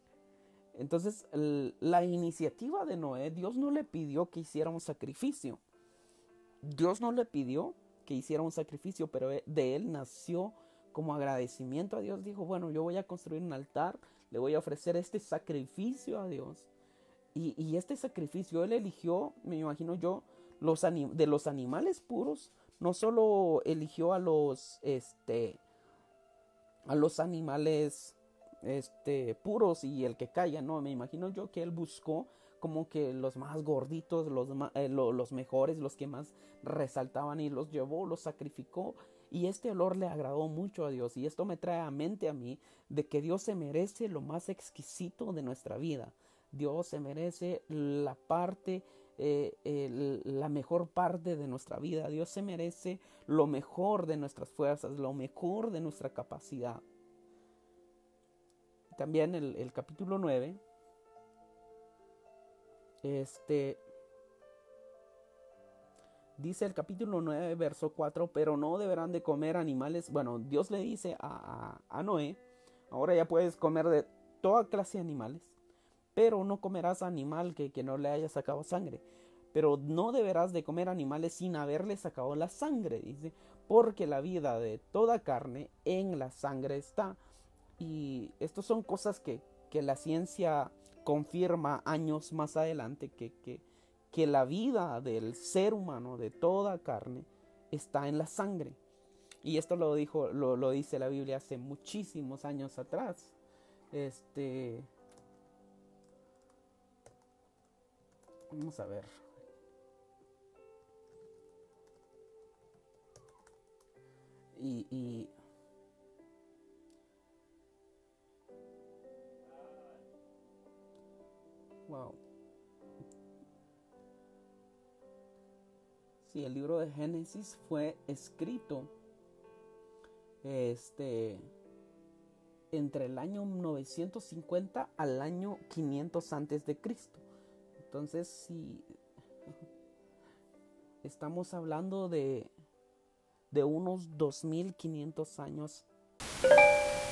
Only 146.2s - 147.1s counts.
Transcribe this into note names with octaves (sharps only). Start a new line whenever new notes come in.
C5
D5
G#5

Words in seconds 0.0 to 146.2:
Entonces, la iniciativa de Noé, Dios no le pidió que hiciera un sacrificio. Dios no le pidió que hiciera un sacrificio, pero de él nació como agradecimiento a Dios, dijo, bueno, yo voy a construir un altar, le voy a ofrecer este sacrificio a Dios. Y, este sacrificio él eligió, me imagino yo, los de los animales puros, no solo eligió a los, este, a los animales, este, puros y el que caiga, no, me imagino yo que él buscó como que los más gorditos, los, eh, los mejores, los que más resaltaban y los llevó, los sacrificó y este olor le agradó mucho a Dios. Y esto me trae a mente a mí de que Dios se merece lo más exquisito de nuestra vida. Dios se merece la parte, eh, la mejor parte de nuestra vida. Dios se merece lo mejor de nuestras fuerzas, lo mejor de nuestra capacidad. También el, el capítulo 9. Este dice el capítulo 9, verso 4, pero no deberán de comer animales. Bueno, Dios le dice a, Noé, ahora ya puedes comer de toda clase de animales, pero no comerás animal que, que no le haya sacado sangre. Pero no deberás de comer animales sin haberle sacado la sangre, dice, porque la vida de toda carne en la sangre está. Y estas son cosas que, que la ciencia confirma años más adelante que, que que la vida del ser humano, de toda carne, está en la sangre. Y esto lo dijo, lo, dice la Biblia hace muchísimos años atrás. Este. Vamos a ver. Y, y wow. Sí, el libro de Génesis fue escrito este entre el año 950 al año 500 antes de Cristo. Entonces, si estamos hablando de de unos 2500 años